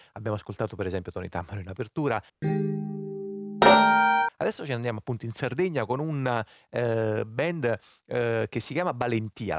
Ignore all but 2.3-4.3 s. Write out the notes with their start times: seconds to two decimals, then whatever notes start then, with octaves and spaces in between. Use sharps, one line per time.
2.42 D#3 G#3 G4
3.62 A3 D4 A#4 G5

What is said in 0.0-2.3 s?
Abbiamo ascoltato per esempio Tony Tammaro in apertura.